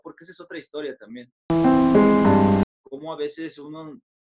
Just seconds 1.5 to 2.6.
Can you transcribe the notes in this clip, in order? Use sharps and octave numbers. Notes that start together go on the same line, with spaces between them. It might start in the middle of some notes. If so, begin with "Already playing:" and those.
Already playing: E3
C4
G#3
G2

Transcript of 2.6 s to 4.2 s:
cómo a veces uno